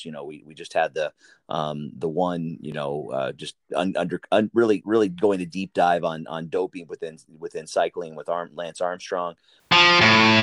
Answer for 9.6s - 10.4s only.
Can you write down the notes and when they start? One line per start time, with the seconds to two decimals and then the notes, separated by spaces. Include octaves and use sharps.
9.72 F3
10.01 A2